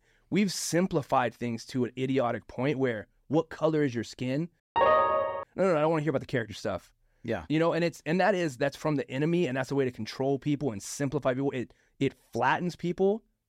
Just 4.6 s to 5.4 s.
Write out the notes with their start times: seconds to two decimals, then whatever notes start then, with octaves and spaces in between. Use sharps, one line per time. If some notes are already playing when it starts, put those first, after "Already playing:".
4.76 A#5
4.81 C#5
4.86 D#5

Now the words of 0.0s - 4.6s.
we've simplified things to an idiotic point where what color is your skin?